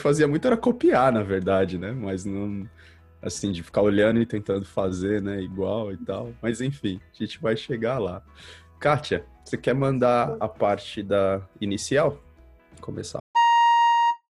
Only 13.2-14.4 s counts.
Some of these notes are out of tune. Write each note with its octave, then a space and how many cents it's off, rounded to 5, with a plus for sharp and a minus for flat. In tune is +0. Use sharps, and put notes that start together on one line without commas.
A#5 +10